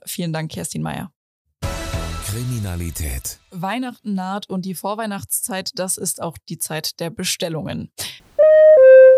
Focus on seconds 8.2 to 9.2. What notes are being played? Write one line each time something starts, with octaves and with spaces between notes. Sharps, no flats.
D5
D#5
C5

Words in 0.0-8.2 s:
Vielen Dank, Kerstin Meyer. Kriminalität. Weihnachten naht und die Vorweihnachtszeit, das ist auch die Zeit der Bestellungen.